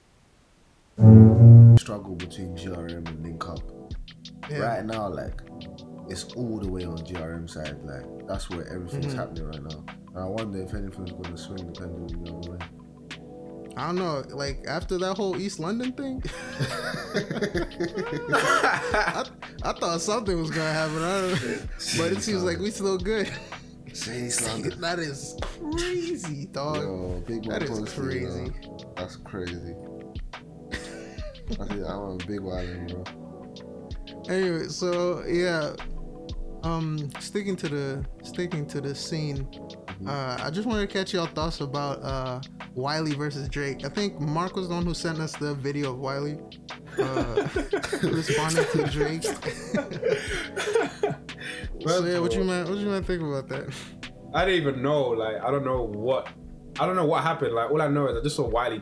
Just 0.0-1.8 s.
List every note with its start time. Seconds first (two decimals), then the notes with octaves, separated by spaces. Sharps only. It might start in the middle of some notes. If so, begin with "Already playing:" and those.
0.98 F#2 A2
1.35 A#2